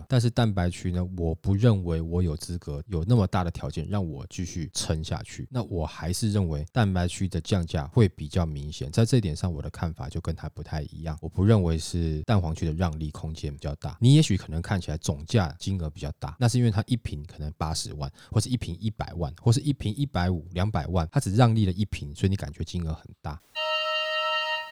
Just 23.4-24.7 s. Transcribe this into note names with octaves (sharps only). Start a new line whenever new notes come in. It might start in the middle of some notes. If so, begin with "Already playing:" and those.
D#5 A#5 E6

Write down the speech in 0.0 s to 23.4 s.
但是蛋白区呢，我不认为我有资格有那么大的。条件让我继续撑下去，那我还是认为蛋白区的降价会比较明显。在这一点上，我的看法就跟他不太一样。我不认为是蛋黄区的让利空间比较大。你也许可能看起来总价金额比较大，那是因为它一瓶可能八十万，或是一瓶一百万，或是一瓶一百五、两百万，它只让利了一瓶，所以你感觉金额很大。